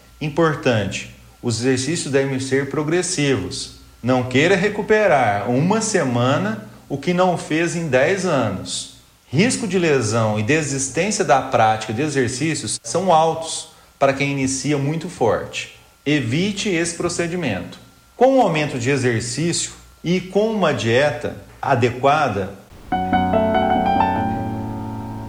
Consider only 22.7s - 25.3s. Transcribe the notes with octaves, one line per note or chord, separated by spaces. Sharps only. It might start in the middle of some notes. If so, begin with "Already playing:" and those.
F#2 F#5
F#2 F#5
A3 E5
F#3 F#5
G5
F#5
F#2
G5
F#2 A5
A2 G5
A2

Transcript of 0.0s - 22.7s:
Importante: os exercícios devem ser progressivos. Não queira recuperar uma semana o que não fez em 10 anos. Risco de lesão e desistência da prática de exercícios são altos para quem inicia muito forte. Evite esse procedimento. Com o aumento de exercício e com uma dieta adequada,